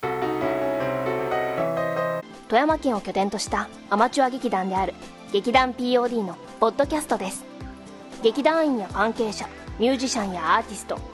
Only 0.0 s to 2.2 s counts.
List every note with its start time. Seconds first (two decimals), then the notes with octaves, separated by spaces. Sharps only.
0.03 C2 F#4 A4
0.22 D#4 F#4
0.41 C2 C#4 E4
0.61 C#4
0.80 C3 C4
1.06 F#4 A4
1.19 C3
1.31 D#5 F#5
1.57 E3 C#5 E5
1.77 C5 D#5
1.96 E3 C5 D#5